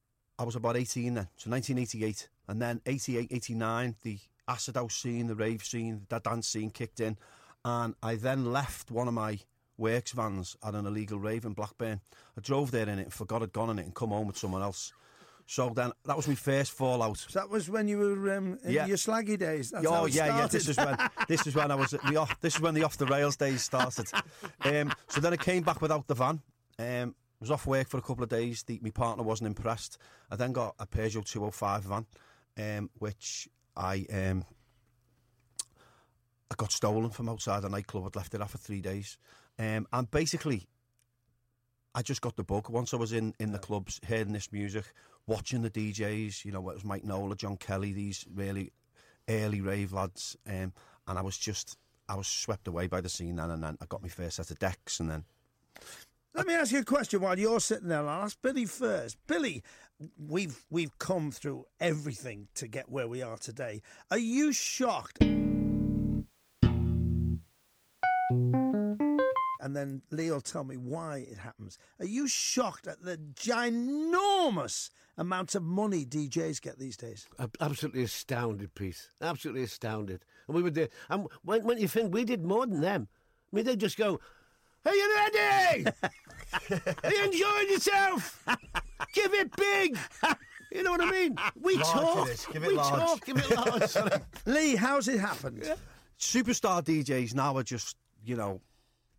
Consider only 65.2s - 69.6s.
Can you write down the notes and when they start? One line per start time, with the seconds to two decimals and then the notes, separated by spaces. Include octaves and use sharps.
65.21 D1 G#3 A#3 D4
66.62 E2 A#2
68.03 F#5
68.30 B2
68.54 C4
68.73 G#3
69.00 D4
69.19 C5
69.36 C6